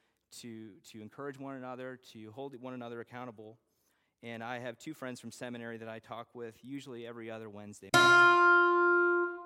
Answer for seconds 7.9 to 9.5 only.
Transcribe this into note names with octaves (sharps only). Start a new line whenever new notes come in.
F4